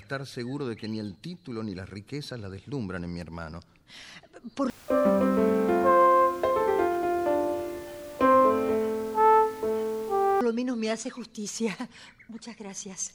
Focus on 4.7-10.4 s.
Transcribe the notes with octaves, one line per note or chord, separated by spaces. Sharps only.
C4 D5
G3
C4
A3
F4
C5
C5
A4
G4
F4
F4
D4
C4 C5
A3
A3
A4
A3
G4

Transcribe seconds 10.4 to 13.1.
lo menos me hace justicia. Muchas gracias.